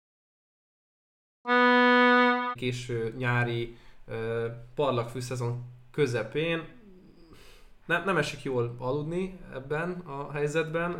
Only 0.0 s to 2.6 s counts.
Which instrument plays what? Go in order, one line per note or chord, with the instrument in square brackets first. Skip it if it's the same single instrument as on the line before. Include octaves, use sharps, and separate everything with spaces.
[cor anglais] B3